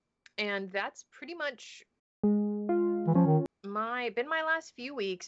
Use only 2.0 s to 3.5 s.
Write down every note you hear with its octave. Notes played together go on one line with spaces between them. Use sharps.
G#3
F4
E3
F3 C#4
D#3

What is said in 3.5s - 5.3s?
my been my last few weeks.